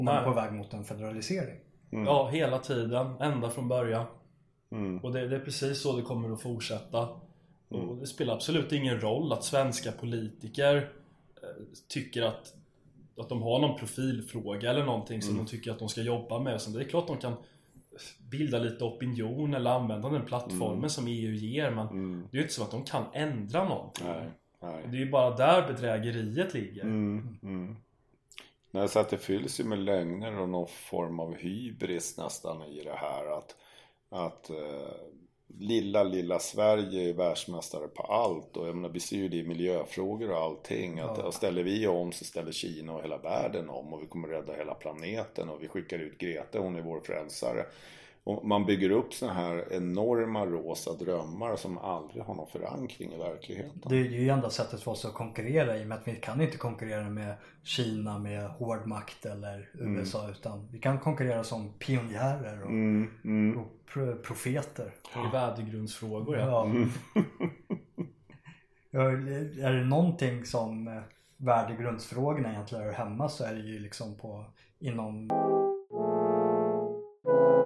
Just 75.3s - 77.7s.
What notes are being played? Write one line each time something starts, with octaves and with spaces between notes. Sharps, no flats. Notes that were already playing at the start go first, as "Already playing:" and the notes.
Already playing: E3 G#3 C4 G4
A#2 F3 A3 G#4
C#3 E3 A3 C4 B4